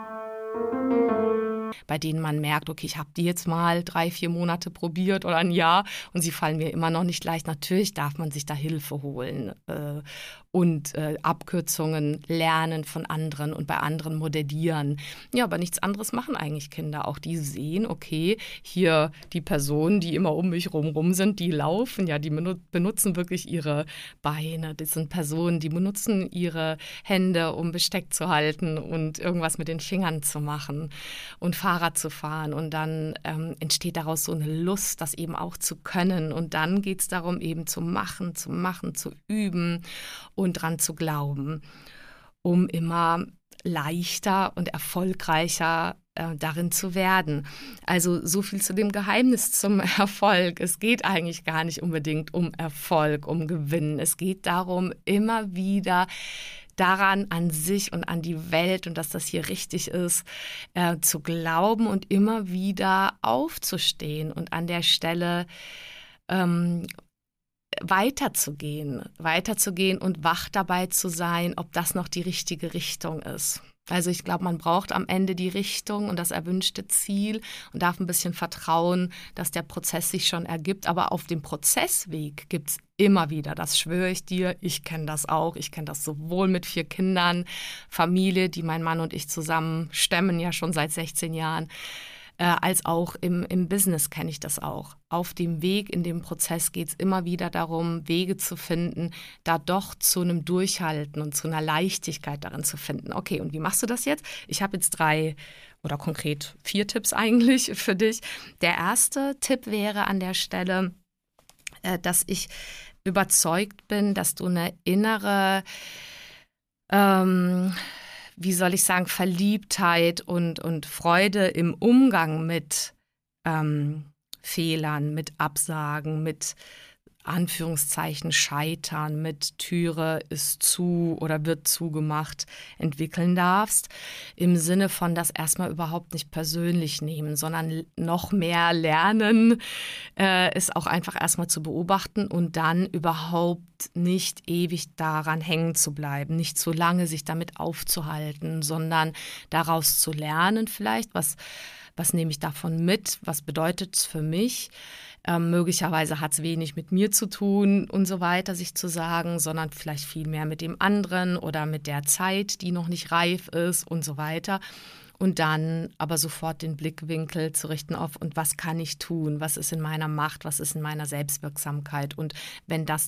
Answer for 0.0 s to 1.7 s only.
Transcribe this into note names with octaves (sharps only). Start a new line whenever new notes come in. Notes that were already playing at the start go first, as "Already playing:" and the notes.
Already playing: A3
A#3
C4
A#3
A3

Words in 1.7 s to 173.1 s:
bei denen man merkt, okay, ich habe die jetzt mal drei, vier Monate probiert oder ein Jahr und sie fallen mir immer noch nicht leicht, natürlich darf man sich da Hilfe holen äh, und äh, Abkürzungen lernen von anderen und bei anderen modellieren. Ja, aber nichts anderes machen eigentlich Kinder. Auch die sehen, okay, hier die Personen, die immer um mich rum, rum sind, die laufen, ja, die benutzen wirklich ihre Beine. Das sind Personen, Personen, die benutzen ihre Hände, um Besteck zu halten und irgendwas mit den Fingern zu machen und Fahrrad zu fahren. Und dann ähm, entsteht daraus so eine Lust, das eben auch zu können. Und dann geht es darum, eben zu machen, zu machen, zu üben und dran zu glauben, um immer leichter und erfolgreicher äh, darin zu werden. Also so viel zu dem Geheimnis zum Erfolg. Es geht eigentlich gar nicht unbedingt um Erfolg, um Gewinn. Es geht darum, immer wieder daran, an sich und an die Welt und dass das hier richtig ist, äh, zu glauben und immer wieder aufzustehen und an der Stelle ähm, weiterzugehen, weiterzugehen und wach dabei zu sein, ob das noch die richtige Richtung ist. Also ich glaube, man braucht am Ende die Richtung und das erwünschte Ziel und darf ein bisschen vertrauen, dass der Prozess sich schon ergibt. Aber auf dem Prozessweg gibt's immer wieder, das schwöre ich dir, ich kenne das auch. Ich kenne das sowohl mit vier Kindern, Familie, die mein Mann und ich zusammen stemmen, ja schon seit 16 Jahren äh, als auch im, im Business kenne ich das auch. Auf dem Weg in dem Prozess geht es immer wieder darum, Wege zu finden, da doch zu einem Durchhalten und zu einer Leichtigkeit darin zu finden. Okay, und wie machst du das jetzt? Ich habe jetzt drei oder konkret vier Tipps eigentlich für dich. Der erste Tipp wäre an der Stelle, äh, dass ich überzeugt bin, dass du eine innere ähm, wie soll ich sagen, Verliebtheit und, und Freude im Umgang mit ähm, Fehlern, mit Absagen, mit Anführungszeichen scheitern mit Türe ist zu oder wird zugemacht entwickeln darfst, im Sinne von das erstmal überhaupt nicht persönlich nehmen, sondern noch mehr lernen, äh, auch einfach erstmal zu beobachten und dann überhaupt nicht ewig daran hängen zu bleiben, nicht zu lange sich damit aufzuhalten, sondern daraus zu lernen vielleicht, was, was nehme ich davon mit, was bedeutet es für mich, ähm, möglicherweise hat es wenig mit mir zu tun und so weiter, sich zu sagen, sondern vielleicht viel mehr mit dem anderen oder mit der Zeit, die noch nicht reif ist und so weiter. Und dann aber sofort den Blickwinkel zu richten auf, und was kann ich tun? Was ist in meiner Macht? Was ist in meiner Selbstwirksamkeit? Und wenn das